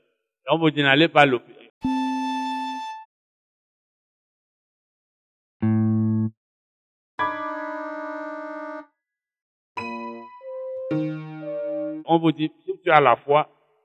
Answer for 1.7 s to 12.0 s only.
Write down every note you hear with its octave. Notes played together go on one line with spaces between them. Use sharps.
C4 A5
A2
D4 D#4 B5 D6 G#6
A#2 A#3 B5 D#7
C5
D#3
D5